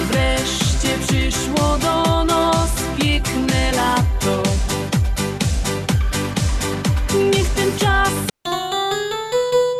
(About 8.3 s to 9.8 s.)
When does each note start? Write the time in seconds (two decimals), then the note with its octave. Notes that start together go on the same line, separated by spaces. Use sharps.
8.45 F4
8.52 F#4
8.72 G4
8.91 G#4
9.11 A4
9.32 B4
9.52 B4